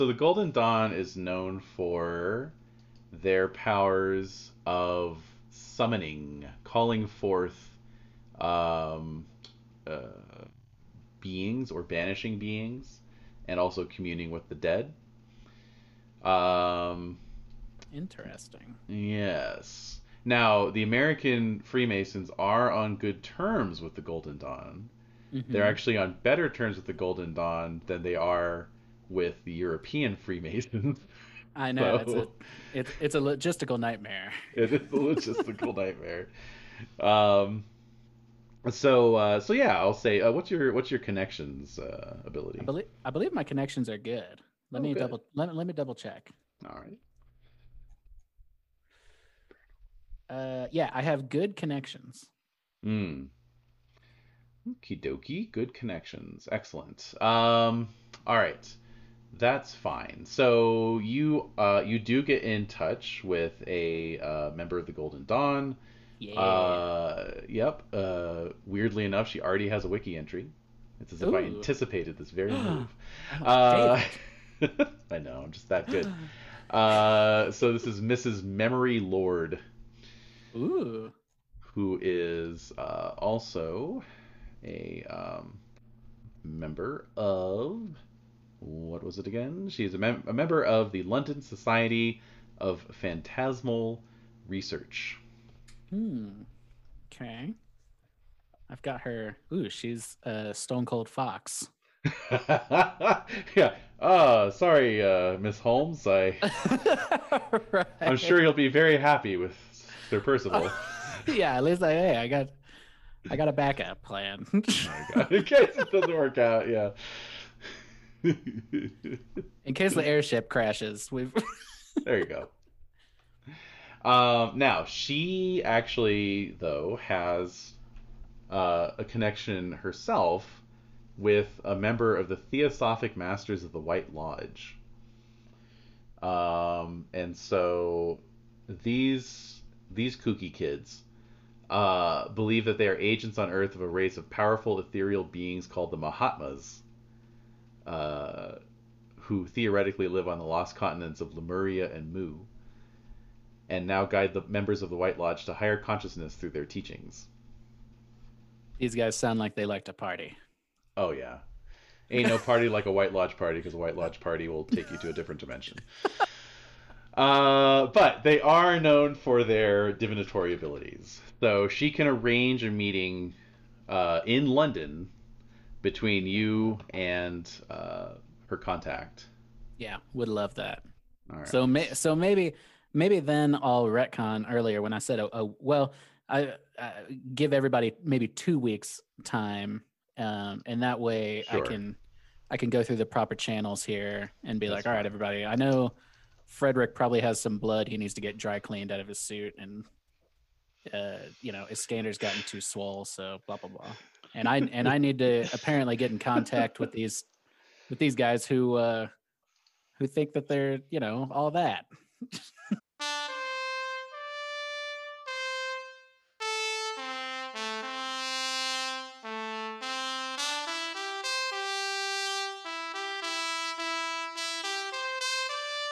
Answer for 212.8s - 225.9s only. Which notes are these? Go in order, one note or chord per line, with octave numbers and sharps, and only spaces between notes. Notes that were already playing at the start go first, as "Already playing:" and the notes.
D4
C5
D5
C5
A4
C4
A3
C4
A3
C4
D4
E4
G4
C5
G4
E4
G4
E4
E4
E4
G4
C5
C5
D5